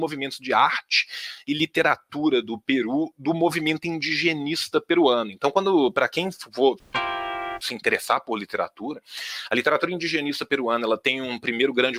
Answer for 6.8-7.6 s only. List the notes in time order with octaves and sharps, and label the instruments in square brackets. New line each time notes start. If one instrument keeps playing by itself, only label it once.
[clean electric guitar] E4 F4 G4 A#4 C5